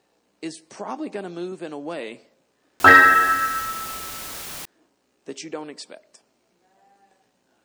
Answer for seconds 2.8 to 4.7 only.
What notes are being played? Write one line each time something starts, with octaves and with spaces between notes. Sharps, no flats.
E6 G6 G#6 A#6 B6